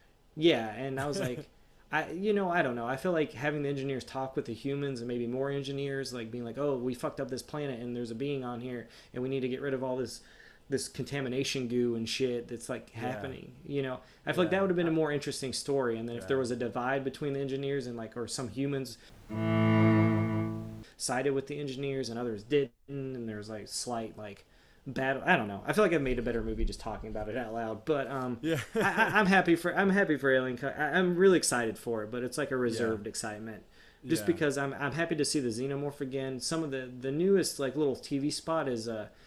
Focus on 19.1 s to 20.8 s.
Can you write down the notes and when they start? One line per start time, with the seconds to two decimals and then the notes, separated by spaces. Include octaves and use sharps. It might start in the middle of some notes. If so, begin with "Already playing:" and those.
19.33 A2 E3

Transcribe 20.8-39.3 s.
sided with the engineers and others didn't, and there's like slight like battle. I don't know. I feel like I made a better movie just talking about it out loud. But um, Yeah. I, I, I'm happy for I'm happy for Alien. Co- I, I'm really excited for it, but it's like a reserved excitement, just Yeah. because I'm I'm happy to see the xenomorph again. Some of the the newest like little TV spot is a